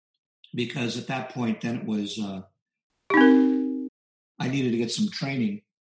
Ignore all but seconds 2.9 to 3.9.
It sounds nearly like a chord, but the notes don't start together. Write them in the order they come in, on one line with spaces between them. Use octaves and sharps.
G4 D#4 C4 A#4